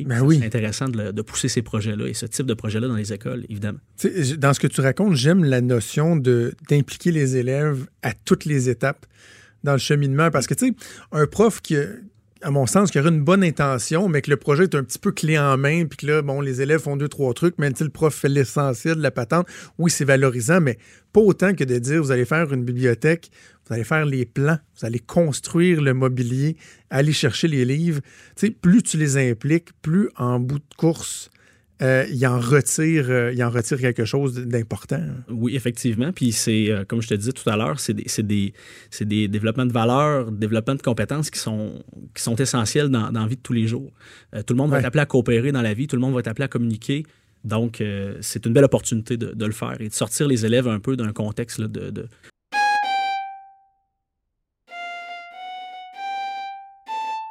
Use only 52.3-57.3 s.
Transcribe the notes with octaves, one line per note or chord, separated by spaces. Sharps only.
G#5
G5
F5
F#5
G5
A5